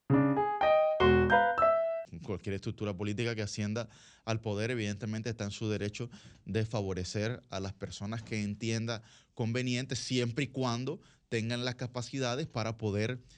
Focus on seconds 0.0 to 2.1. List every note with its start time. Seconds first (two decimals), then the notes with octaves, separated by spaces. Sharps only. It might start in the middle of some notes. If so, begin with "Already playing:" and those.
0.10 C#3 D4
0.36 G#4
0.61 D#5 G5
1.00 E1 F#4 C6 G7
1.30 B4 F5 A#5 G6
1.58 E5 E6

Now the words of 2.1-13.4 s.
cualquier estructura política que ascienda al poder, evidentemente está en su derecho de favorecer a las personas que entienda conveniente, siempre y cuando tengan las capacidades para poder